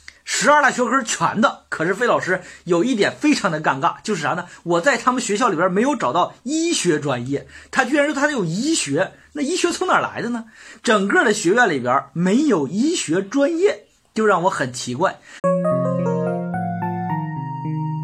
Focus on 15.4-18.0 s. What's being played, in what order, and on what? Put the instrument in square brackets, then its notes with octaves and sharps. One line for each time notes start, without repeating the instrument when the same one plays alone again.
[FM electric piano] F3 C#5
D#5
C3
C5
F3
A#4
F3 F5
A2 F#5
F3 A5
D#3 A#5
C3
D#3